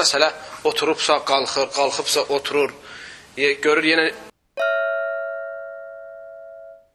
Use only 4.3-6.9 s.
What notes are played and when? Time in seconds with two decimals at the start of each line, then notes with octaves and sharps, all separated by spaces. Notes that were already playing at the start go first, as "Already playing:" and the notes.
4.57 C#5 E5 F6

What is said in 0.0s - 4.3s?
Məsələ, oturubsa qalxır, qalxıbsa oturur, görür yenə